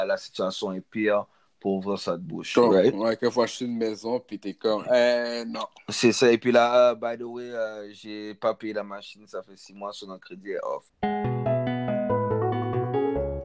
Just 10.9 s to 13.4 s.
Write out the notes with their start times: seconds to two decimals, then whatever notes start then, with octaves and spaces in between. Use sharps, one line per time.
11.03 G#3 F#5
11.24 B2
11.46 B2 E5
11.67 B3
11.88 G#3 D#5
12.09 A2 B4
12.30 A2 A4
12.42 F#4
12.52 B3 F#4
12.62 F#4
12.73 B2 F#4
12.83 F#4
12.94 C#4 G#4
13.05 A4
13.15 C#2 C#5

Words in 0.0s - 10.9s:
la situation est pire pour ouvrir sa bouche. Comme, right? Ouais, quand faut acheter une maison, puis t'es comme, eh, non. C'est ça. Et puis là, uh, by the way, uh, j'ai pas payé la machine, ça fait six mois, son crédit est off.